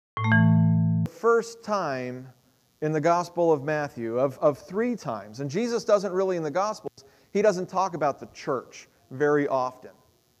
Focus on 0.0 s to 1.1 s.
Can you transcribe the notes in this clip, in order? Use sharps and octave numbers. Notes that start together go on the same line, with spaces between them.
A2
A3
E3